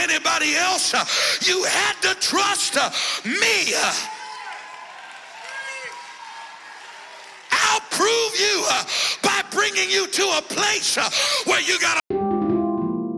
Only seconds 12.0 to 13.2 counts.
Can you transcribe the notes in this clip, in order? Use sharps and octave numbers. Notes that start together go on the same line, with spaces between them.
G4
G#3
F4
E4
C3 F4
F3 A#3